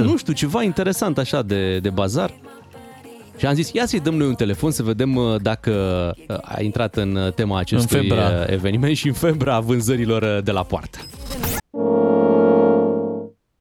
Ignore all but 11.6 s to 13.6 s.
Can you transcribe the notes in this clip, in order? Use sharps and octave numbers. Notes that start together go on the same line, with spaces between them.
G#2 F3 A3 A#3 C#4 A#4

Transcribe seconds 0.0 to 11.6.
nu știu, ceva interesant așa de, de bazar. Și am zis, ia să-i dăm noi un telefon să vedem uh, dacă uh, a intrat în uh, tema acestui În febra. uh, eveniment și în febra vânzărilor uh, de la poartă.